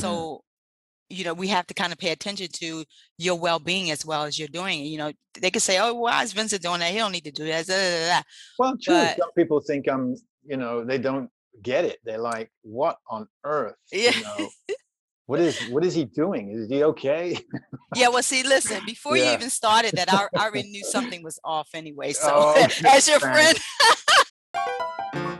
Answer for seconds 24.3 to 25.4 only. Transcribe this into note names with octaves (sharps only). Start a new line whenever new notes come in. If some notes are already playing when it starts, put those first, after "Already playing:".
F5 G5 C#6
B4 G5
E5 B5 F6
G5
D#2 D3 F3
C#6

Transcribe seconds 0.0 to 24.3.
So. You know, we have to kind of pay attention to your well-being as well as you're doing it. You know, they could say, "Oh, why is Vincent doing that? He don't need to do that." Well, true. But, Some people think I'm you know they don't get it they're like what on earth yeah. you know what is what is he doing is he okay yeah well see listen before yeah. you even started that I, I already knew something was off anyway so oh, as your friend